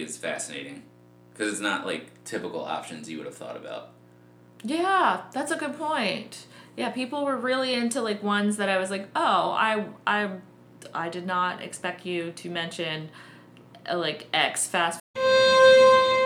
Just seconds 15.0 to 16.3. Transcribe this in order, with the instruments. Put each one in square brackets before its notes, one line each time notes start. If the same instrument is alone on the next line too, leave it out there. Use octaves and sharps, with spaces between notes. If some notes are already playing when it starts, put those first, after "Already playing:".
[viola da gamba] C5